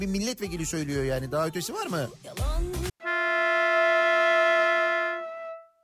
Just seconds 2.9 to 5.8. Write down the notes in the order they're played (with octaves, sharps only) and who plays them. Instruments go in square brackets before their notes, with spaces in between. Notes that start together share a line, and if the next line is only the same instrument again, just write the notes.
[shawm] F4 [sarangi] E5